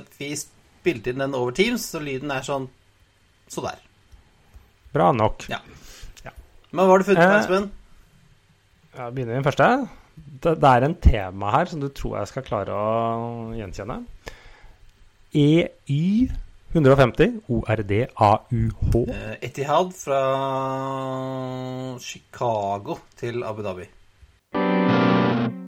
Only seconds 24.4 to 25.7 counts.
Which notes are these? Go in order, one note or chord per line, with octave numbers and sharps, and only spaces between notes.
F#3 B3 C4 D4 G4
B2 A3 A#3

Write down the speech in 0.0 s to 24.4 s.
at vi spilte inn den over Teams, så lyden er sånn så der. Bra nok. Ja. Ja. Men hva har du funnet, Eh, Espen? Jeg begynner med den første. Det, det er en tema her som du tror jeg skal klare å gjenkjenne. EY 150 ORDAUH. Eh, Etihad fra Chicago til Abu Dhabi.